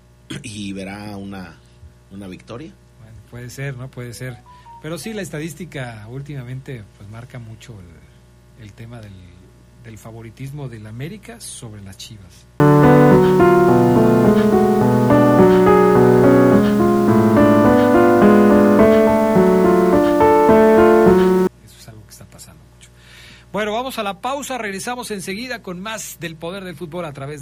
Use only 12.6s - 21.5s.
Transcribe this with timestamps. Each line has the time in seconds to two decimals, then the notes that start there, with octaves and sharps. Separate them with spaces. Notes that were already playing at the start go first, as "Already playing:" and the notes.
Already playing: D3 F#3 D4
12.83 B3
13.11 F#3
13.40 F4
13.68 B2
13.96 A3
14.24 G#3
14.52 F#4
14.81 B2
15.10 D4
15.38 F#3
15.66 G#4
15.95 B2
16.24 C#4
16.52 G#3
16.79 F4
17.08 A2
17.37 D4
17.65 B3
17.94 F4
18.22 G#3
18.50 D4
18.79 A3
19.07 A4
19.35 F#3
19.64 F4
19.93 D4
20.20 A4
20.49 A3
20.78 F4
21.06 F#3